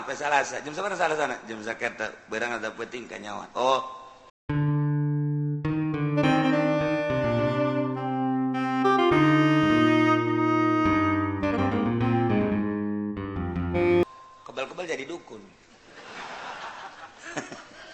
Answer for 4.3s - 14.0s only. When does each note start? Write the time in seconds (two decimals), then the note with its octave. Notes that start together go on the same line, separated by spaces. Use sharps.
4.49 D3
5.65 D#3
5.94 D3
6.17 D4
6.23 D#3 C4
6.44 C4
6.52 D4
6.81 D#3
7.10 C3
7.24 A#2
7.39 C3
7.96 C4
8.54 C4
8.84 G4
8.98 F4
9.11 D3 D#4
9.63 G#2
9.70 A#2
10.27 D#4
10.85 G2
11.42 G2 D4
11.52 A#3
11.58 G2 C4
11.71 G#2 A#3
11.86 A#2
12.01 A#2 C4
12.30 G#2 G#3
12.41 G2
12.52 G#2
13.17 G2
13.36 F2
13.56 F2
13.74 G2 F3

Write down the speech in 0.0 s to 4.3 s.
Poe Salasa. Jam sabaraha Salasana jam saka beurang ada penting kanyawan oh